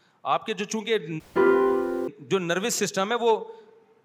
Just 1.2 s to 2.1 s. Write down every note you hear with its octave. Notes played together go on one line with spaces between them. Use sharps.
C4 F4 G4 B4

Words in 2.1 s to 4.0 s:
جو نروس سسٹم ہے وہ